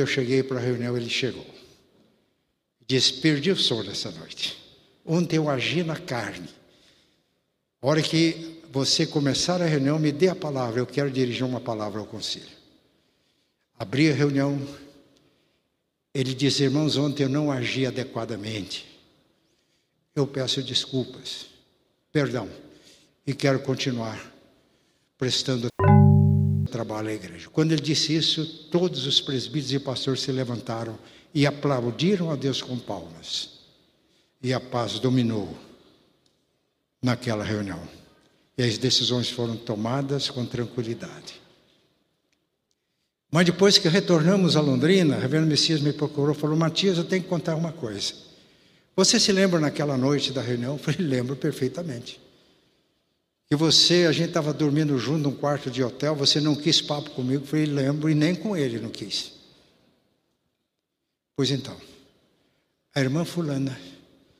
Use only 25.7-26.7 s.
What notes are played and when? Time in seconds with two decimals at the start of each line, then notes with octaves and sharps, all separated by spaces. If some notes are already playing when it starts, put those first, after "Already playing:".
25.80 G2
25.84 D3
25.88 G#3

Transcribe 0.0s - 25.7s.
eu cheguei para a reunião, ele chegou. Disse: Perdi o sono essa noite. Ontem eu agi na carne. A hora que você começar a reunião, me dê a palavra. Eu quero dirigir uma palavra ao concílio. Abri a reunião. Ele disse: Irmãos, ontem eu não agi adequadamente eu peço desculpas, perdão, e quero continuar prestando